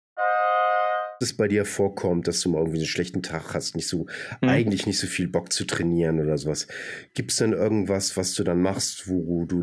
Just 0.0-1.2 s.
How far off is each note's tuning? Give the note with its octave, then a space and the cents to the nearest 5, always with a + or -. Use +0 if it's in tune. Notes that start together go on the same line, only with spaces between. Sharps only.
C5 +0 D#5 +0 F#5 -35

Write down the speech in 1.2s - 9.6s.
es bei dir vorkommt, dass du mal irgendwie einen schlechten Tag hast, nicht so, mhm. eigentlich nicht so viel Bock zu trainieren oder sowas, gibt es denn irgendwas, was du dann machst, wo du